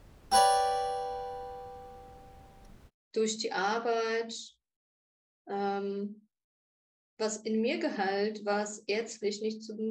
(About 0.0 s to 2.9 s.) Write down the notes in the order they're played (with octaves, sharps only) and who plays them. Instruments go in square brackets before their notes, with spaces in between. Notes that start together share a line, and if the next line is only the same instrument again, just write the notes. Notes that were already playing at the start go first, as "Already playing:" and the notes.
[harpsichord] G4 B4 C#5 D5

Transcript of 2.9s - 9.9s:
durch die Arbeit ähm, was in mir geheilt, was ärztlich nicht zu